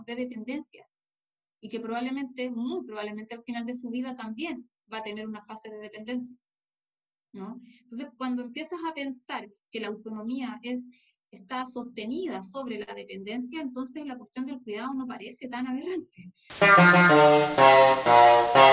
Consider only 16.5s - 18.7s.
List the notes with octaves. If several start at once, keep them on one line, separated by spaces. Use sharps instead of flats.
G3
F3
F3
D3
C3
A#2
C3